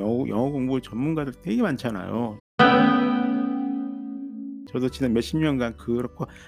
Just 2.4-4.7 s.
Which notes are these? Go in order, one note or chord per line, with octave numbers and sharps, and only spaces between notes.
A3 B3 C#4 E5 G5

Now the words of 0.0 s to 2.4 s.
영어, 영어 공부 전문가들 되게 많잖아요.